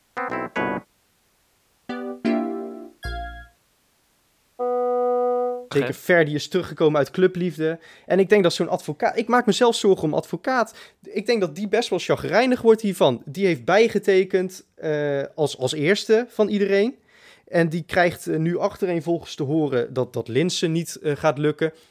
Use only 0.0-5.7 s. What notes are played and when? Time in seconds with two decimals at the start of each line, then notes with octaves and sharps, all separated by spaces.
0.17 B3 C4
0.30 B1 C4 E4
0.56 G1 C2 B2 B4 C#5
1.89 B3 G4 D5
2.25 A#3 D4 E4 F4 G4 E5
3.03 A#1 F5 G#6
4.60 B3